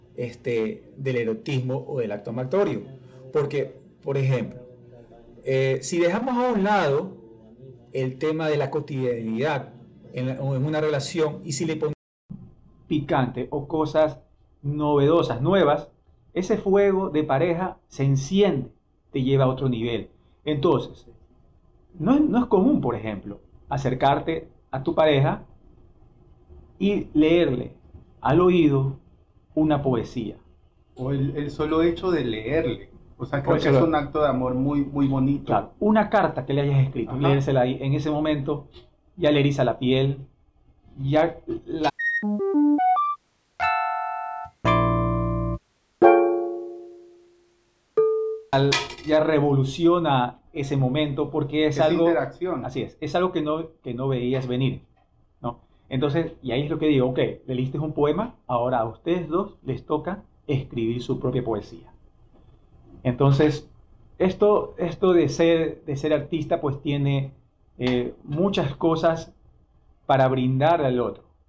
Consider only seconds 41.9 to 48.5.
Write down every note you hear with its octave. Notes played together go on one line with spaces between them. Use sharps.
A#6
G#3
G4
D4
F#5
D6
F5 F#5 A5 E6
A#1 E4 D5 C6 D6
F4 G#4 A4 C#5 F5 G5
A4